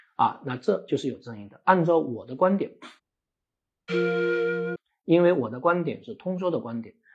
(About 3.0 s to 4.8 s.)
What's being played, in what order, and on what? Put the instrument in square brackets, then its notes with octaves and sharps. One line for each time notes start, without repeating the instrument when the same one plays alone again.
[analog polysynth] F3 F4 [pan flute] A#4